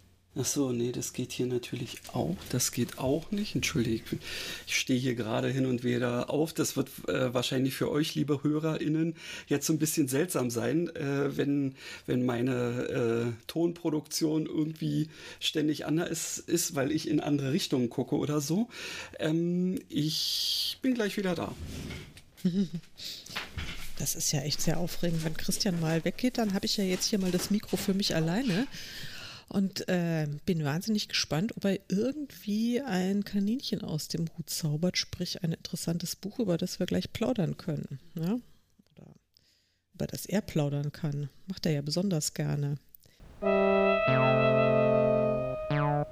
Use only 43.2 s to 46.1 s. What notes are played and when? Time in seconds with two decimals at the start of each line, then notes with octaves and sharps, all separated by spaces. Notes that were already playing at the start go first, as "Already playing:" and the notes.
43.43 G3 D#5 E5
44.08 C3 A3
45.70 D3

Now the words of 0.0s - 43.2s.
Ach so, nee, das geht hier natürlich auch. Das geht auch nicht. Entschuldige, ich stehe hier gerade hin und wieder auf. Das wird äh, wahrscheinlich für euch, liebe HörerInnen, jetzt so ein bisschen seltsam sein, äh, wenn, wenn meine äh, Tonproduktion irgendwie ständig anders ist, ist, weil ich in andere Richtungen gucke oder so. Ähm, ich bin gleich wieder da. Das ist ja echt sehr aufregend. Wenn Christian mal weggeht, dann habe ich ja jetzt hier mal das Mikro für mich alleine und äh, bin wahnsinnig gespannt, ob er irgendwie ein Kaninchen aus dem Hut zaubert, sprich ein interessantes Buch, über das wir gleich plaudern können. Ja? Oder über das er plaudern kann. Macht er ja besonders gerne.